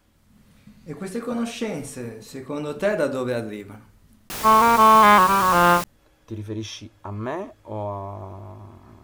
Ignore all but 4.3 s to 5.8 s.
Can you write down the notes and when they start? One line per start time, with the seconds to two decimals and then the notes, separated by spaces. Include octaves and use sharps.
4.45 A3
4.61 A#3
4.78 A3
5.03 G#3
5.19 F#3
5.28 G3
5.42 F#3
5.53 F3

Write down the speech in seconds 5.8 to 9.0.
Ti riferisci a me o a...